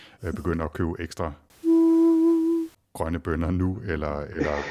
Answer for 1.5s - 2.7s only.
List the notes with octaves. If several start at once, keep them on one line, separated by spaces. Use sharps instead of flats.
E4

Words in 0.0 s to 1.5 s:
øh, begynde at købe ekstra